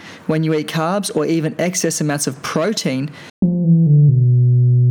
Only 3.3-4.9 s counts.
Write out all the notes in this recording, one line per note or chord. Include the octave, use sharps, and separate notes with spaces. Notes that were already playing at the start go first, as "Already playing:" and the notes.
F3
E3
D3
B2